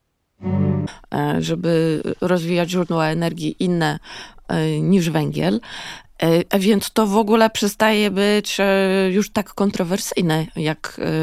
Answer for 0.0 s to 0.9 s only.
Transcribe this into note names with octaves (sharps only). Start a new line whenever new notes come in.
G2 D3 F#3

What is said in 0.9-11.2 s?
e, żeby rozwijać źródła energii inne e, niż węgiel. Więc to w ogóle przestaje być już tak kontrowersyjne, jak,